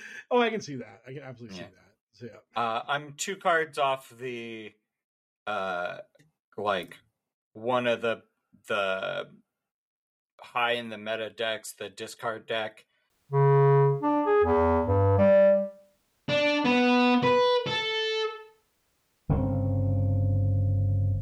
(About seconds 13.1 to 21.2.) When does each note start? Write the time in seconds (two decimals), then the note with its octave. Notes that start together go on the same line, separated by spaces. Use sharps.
13.32 C#3
14.03 D4
14.26 G#4
14.44 E2
14.86 G2
15.18 G3
16.29 D4
16.65 B3
17.23 B4
17.67 A4
19.29 G1 C#3 C4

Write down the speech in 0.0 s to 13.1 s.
Oh, I can see that. I can absolutely Yeah. see that. So yeah. Uh, I'm two cards off the, uh, like one of the the high in the meta decks, the discard deck.